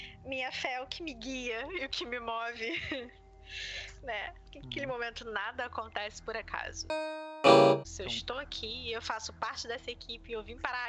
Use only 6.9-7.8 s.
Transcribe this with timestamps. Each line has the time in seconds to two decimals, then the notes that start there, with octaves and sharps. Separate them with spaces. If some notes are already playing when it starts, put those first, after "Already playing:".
Already playing: D#4
7.44 C#3 E3 G3 A#3